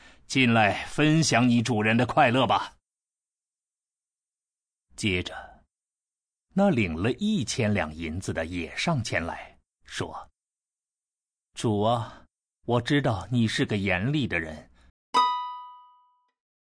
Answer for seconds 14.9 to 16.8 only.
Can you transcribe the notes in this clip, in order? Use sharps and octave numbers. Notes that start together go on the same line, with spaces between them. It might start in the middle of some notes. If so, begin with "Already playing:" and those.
B5 D#6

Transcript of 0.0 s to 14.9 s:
进来分享你主人的快乐吧。接着，那领了一千两银子的也上前来说：“主啊，我知道你是个严厉的人，